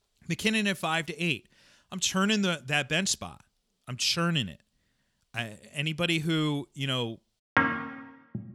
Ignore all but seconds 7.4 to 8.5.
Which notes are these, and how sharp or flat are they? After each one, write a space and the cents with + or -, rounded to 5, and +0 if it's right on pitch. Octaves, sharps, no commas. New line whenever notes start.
D#3 +0 A#3 -10 C#4 -40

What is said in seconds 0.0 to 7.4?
McKinnon at 5 to 8. I'm churning the that bench spot. I'm churning it. I, anybody who you know